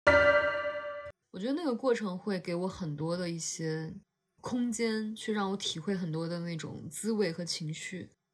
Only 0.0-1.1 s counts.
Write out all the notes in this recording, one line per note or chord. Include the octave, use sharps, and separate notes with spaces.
D5 F6 G6 B6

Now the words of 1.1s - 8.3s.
我觉得那个过程会给我很多的一些空间，去让我体会很多的那种滋味和情绪。